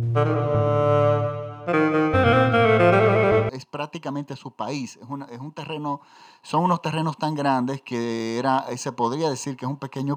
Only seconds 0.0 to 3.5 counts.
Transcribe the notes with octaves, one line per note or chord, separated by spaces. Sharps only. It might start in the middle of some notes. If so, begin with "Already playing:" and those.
Already playing: A#2
D3
D#3
D3
A2
F3
D#3
D#3
G2 C4
C3 A#3
A#2 C4
A2 A#3
A3
F3
G3
A3
G3
A3
G3
A2 A3